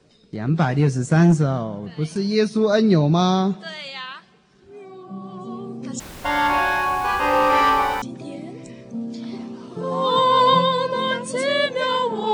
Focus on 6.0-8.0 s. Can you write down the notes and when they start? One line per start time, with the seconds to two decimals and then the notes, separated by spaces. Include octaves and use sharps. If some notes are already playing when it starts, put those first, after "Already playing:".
6.25 D4 C#5 F5 F#5 A#5 C6
6.49 F#4 F#5 G#5
7.04 G4 B4 G#5 F#6
7.20 D4 G4 C5 A#5 D#6
7.49 C#4 G4 A4 G5 B5 D6
7.79 F#5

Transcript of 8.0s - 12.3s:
多么奇妙，我